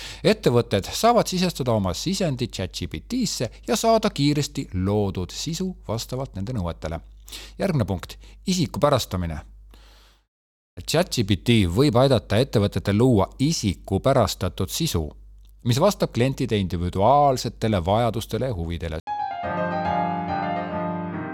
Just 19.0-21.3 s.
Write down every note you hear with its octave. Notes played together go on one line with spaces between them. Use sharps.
G#5
G5
F5
G2 D3 F3 C5 D#5
C5 D#5
D#5 G5
G2 D3 F3 F5 G#5
G2 D3 F3 D#5 G5
D5 F5
C5 D#5
G2 D3 F3
C3 D#3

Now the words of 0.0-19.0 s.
ettevõtted saavad sisestada oma sisendi ChatGPT-sse ja saada kiiresti loodud sisu vastavalt nende nõuetele. järgmine punkt, isikupärastamine ChatGPT võib aidata ettevõtetel luua isikupärastatud sisu, mis vastab klientide individuaalsetele vajadustele ja huvidele.